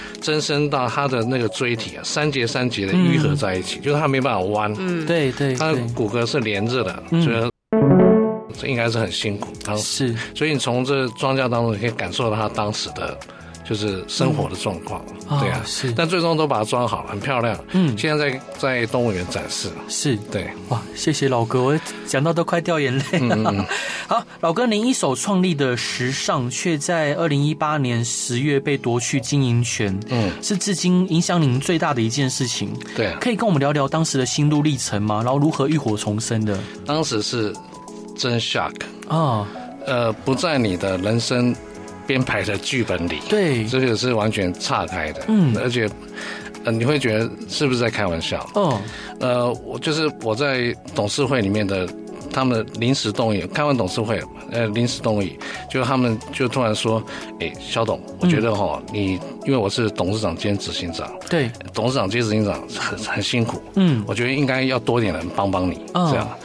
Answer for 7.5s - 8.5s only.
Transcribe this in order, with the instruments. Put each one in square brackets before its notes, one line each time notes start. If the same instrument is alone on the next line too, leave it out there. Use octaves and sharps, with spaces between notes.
[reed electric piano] A3
C#3
F#3
A3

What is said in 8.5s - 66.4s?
以应该是很辛苦。当时，是，所以你从这庄稼当中，你可以感受到他当时的。就是生活的状况，嗯、对啊，哦、是，但最终都把它装好了，很漂亮。嗯，现在在在动物园展示。是，对，哇，谢谢老哥，我讲到都快掉眼泪了。嗯、好，老哥，您一手创立的时尚，却在二零一八年十月被夺去经营权，嗯，是至今影响您最大的一件事情。对、啊，可以跟我们聊聊当时的心路历程吗？然后如何浴火重生的？当时是 真 shock 啊，哦、呃，不在你的人生。编排的剧本里，对，这个是完全岔开的，嗯，而且，呃，你会觉得是不是在开玩笑？哦，呃，我就是我在董事会里面的他们临时动议，开完董事会，呃，临时动议，就他们就突然说，哎，肖董，我觉得哈，你因为我是董事长兼执行长，对，董事长兼执行长很很辛苦，嗯，我觉得应该要多点人帮帮你，这样，